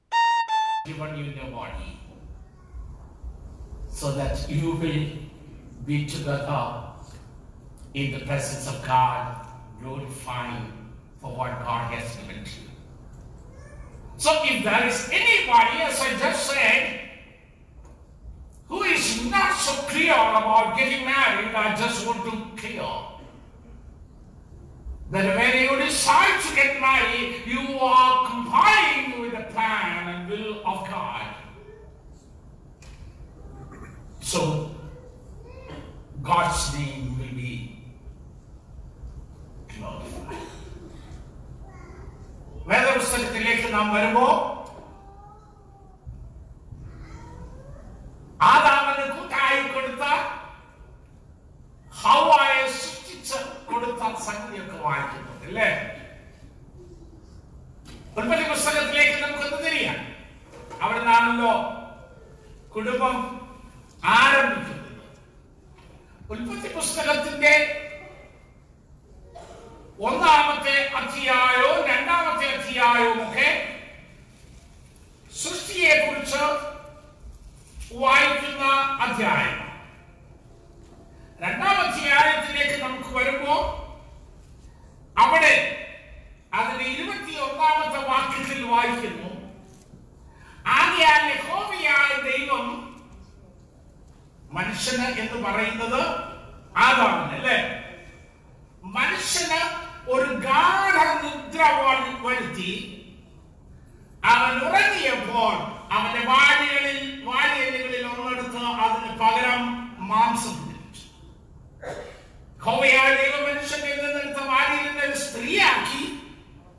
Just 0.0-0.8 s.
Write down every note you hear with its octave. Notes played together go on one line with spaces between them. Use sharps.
A#5
A5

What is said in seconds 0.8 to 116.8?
given you in your body. So that you will be together in the presence of God, glorifying for what God has given to you. So if there is anybody, as I just said, who is not so clear about getting married, I just want to clear that when you decide to get married, you are complying with the plan and will of God. So God's name will be glorified. വേദപുസ്തകത്തിലേക്ക് നാം വരുമ്പോൾ ആദാമന് കൂട്ടായി കൊടുത്ത ഹവായെ സൃഷ്ടിച്ച് കൊടുത്ത സംഗതിയൊക്കെ വായിക്കുന്നു അല്ലേ ഉൽപ്പത്തി പുസ്തകത്തിലേക്ക് നമുക്കൊന്ന് തിരിയാം. അവിടെ നിന്നാണല്ലോ കുടുംബം ആരംഭിക്കുന്നത്. ഉൽപ്പത്തി പുസ്തകത്തിന്റെ ഒന്നാമത്തെ അധ്യായവും രണ്ടാമത്തെ അധ്യായവും ഒക്കെ സൃഷ്ടിയെ കുറിച്ച് വായിക്കുന്ന അധ്യായം. രണ്ടാം അധ്യായത്തിലേക്ക് നമുക്ക് വരുമ്പോ അവിടെ അതിന്റെ ഇരുപത്തി ഒന്നാമത്തെ വാക്യത്തിൽ വായിക്കുന്നു ആകെയാൽ ദൈവം മനുഷ്യന് എന്ന് പറയുന്നത് ആദാമിന് അല്ലേ? മനുഷ്യന് ഒരു ഗാഢ നിദ്ര വരുത്തി അവൻ ഉറങ്ങിയപ്പോൾ അവന്റെ വാരികളിൽ വാരിയലുകളിൽ ഒന്നെടുത്ത് അതിന് പകരം മാംസം മനുഷ്യന്റെ നിന്നെടുത്ത വാരിയിൽ ഒരു സ്ത്രീയാക്കി